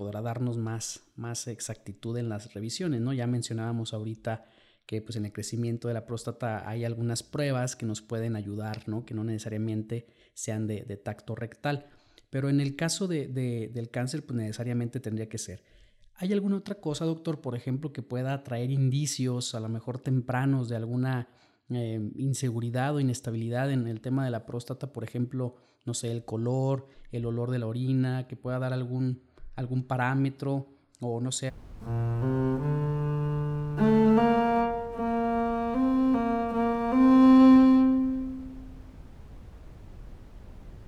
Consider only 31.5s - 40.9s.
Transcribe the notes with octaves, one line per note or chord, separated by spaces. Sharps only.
A#2
C3
D3
A3
A#3
A#3
C4
A#3
A#3
C4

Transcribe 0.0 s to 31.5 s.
podrá darnos más, más exactitud en las revisiones, ¿no? Ya mencionábamos ahorita que pues en el crecimiento de la próstata hay algunas pruebas que nos pueden ayudar, ¿no? Que no necesariamente sean de tacto rectal. Pero en el caso de, del cáncer, pues necesariamente tendría que ser. ¿Hay alguna otra cosa, doctor, por ejemplo, que pueda traer indicios, a lo mejor tempranos, de alguna eh, inseguridad o inestabilidad en el tema de la próstata? Por ejemplo, no sé, el color, el olor de la orina, que pueda dar algún, algún parámetro o no sé,